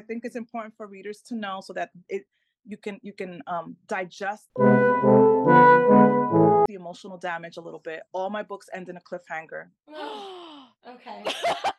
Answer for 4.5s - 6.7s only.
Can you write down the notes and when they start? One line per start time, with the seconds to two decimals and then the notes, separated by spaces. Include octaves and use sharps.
4.59 C3 G#3 B3 B4
5.01 C3 G#3 C4 A4
5.44 D3 F3 B3 B4
5.88 D3 G#3 B3 B4
6.30 A2 E3 A3 G#4